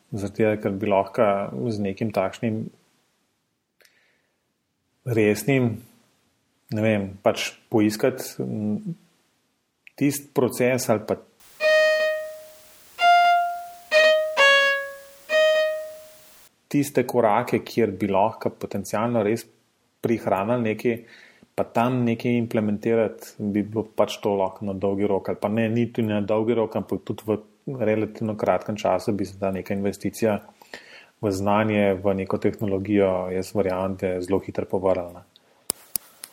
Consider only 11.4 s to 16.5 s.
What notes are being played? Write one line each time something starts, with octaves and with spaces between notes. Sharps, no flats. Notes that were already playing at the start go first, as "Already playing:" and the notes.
D#5
F5
D#5
C#5
D#5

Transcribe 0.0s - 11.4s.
Zato, ker bi lahko z nekim takšnim resnim, ne vem, pač poiskati tisti proces ali pa